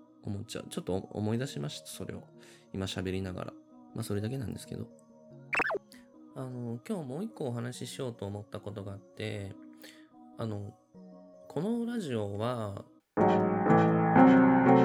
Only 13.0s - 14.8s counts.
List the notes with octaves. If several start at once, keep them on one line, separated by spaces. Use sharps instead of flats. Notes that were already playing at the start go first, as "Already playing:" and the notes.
A1 G#2 F#3
A1 A2 E3
C2 C3 F#3 C4
C3 F#3 A3 C4